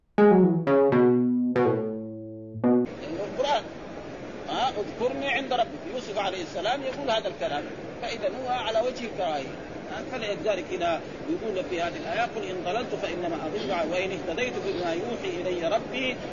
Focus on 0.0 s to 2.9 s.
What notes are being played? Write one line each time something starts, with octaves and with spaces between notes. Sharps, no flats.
G#3
F#3
E3
C#3
B2
B2
A2
B2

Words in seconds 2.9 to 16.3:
لأنه القرآن. ها اذكرني عند ربك. يوسف عليه السلام يقول هذا الكلام. فاذا هو على وجه الكراهية. فلذلك هنا يقول في هذه الآية قل إن ضللت فإنما أضل وإن اهتديت بما يوحي إلي ربي